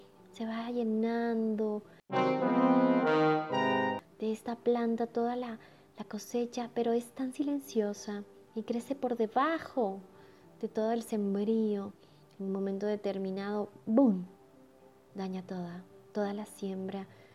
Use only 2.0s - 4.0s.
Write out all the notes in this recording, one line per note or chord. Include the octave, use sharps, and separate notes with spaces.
C3 D#3 F#3 G3 C4
F3 G#3 B3 C4
D#3
G#2 C3 G#3 B4 G5 A#5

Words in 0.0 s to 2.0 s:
se va llenando